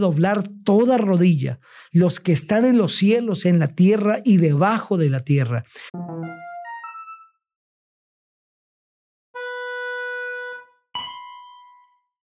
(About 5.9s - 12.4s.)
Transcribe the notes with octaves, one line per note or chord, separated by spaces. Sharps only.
F3
E3
F5
A#5
E6
B4
B5 C6